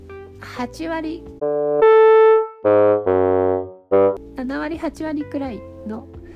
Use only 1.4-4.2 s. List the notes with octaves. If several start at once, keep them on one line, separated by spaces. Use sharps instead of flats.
D3
A4
G#2
F#2
G2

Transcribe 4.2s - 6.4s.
7割8割くらいの